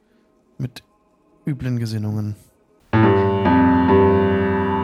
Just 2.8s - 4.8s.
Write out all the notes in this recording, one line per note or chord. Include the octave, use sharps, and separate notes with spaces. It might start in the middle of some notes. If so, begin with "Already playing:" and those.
A2
G2
F2
G2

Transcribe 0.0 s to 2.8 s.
mit üblen Gesinnungen.